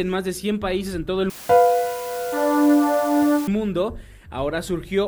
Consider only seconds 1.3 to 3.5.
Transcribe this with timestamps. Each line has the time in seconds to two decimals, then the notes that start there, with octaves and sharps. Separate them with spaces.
1.49 B4 F5
2.32 D4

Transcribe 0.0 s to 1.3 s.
en más de 100 países en todo el